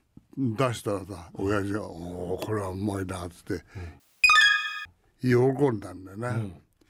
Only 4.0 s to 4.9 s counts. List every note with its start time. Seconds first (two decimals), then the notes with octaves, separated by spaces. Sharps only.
4.24 D#7
4.30 D#6
4.35 A6
4.41 G#6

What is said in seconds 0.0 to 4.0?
出したらさ親父が「おおこれはうまいな」っつって